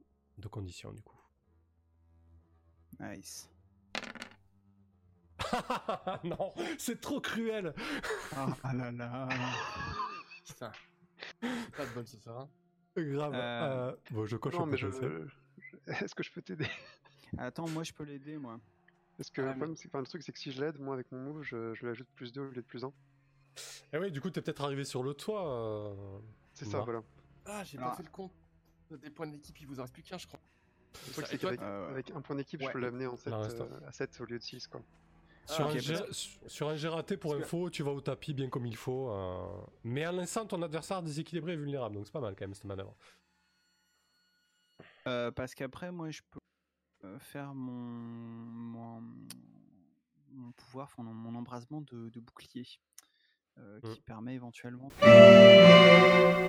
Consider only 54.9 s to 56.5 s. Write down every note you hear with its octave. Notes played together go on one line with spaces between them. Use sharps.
A#2 G3 D5 E5
F3 F#4 C5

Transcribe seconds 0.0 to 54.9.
de condition du coup. Nice. non, c'est trop cruel. Ah, ah là là. Putain. C'est pas de bol ce soir hein. Grave. Euh, Euh, bon, je coche Non, mais je- Est-ce que je peux t'aider? Attends, moi je peux l'aider, moi. Parce que Ah, le, mais- problème, c'est- enfin, le truc, c'est que si je l'aide, moi, avec mon move, je, je lui ajoute plus 2 au lieu de plus 1. Eh oui, du coup, t'es peut-être arrivé sur le toit. euh, C'est ça, voilà. ah j'ai Ah. pas fait le compte des points d'équipe il vous en reste plus qu'un je crois Le truc, Et c'est toi, qu'avec Euh, avec un point d'équipe, ouais. je peux l'amener en 7, Il en reste à 7 au lieu de 6, quoi. Sur, Ah, un sur- un G raté pour info, tu vas au tapis bien comme il faut. euh, Mais en laissant ton adversaire déséquilibré et vulnérable. Donc c'est pas mal quand même cette manœuvre. Euh, parce qu'après, moi, je peux euh, faire mon, mon, mon pouvoir, enfin, mon embrasement de, de bouclier, euh, qui permet éventuellement